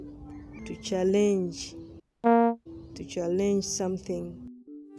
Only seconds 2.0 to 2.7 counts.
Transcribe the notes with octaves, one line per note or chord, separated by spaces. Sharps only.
A#3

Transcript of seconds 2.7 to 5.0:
to challenge something